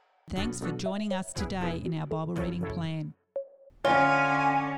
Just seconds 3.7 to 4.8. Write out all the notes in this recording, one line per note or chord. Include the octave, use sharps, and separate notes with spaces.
D3 C#4 F4 C#5 G#5